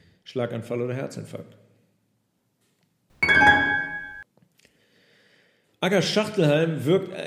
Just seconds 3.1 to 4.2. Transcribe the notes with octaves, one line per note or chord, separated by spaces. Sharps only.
C#7
G#6
G6
G#5
G#6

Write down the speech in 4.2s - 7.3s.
Acker Schachtelhalm wirkt